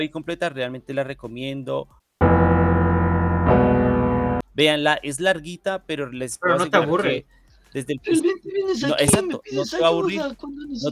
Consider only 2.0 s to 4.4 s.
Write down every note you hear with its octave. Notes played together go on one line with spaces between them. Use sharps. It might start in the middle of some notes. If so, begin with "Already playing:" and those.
F1 F2 E3 B3
C2 B2 G#3 B3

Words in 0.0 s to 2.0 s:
vi completa, realmente la recomiendo.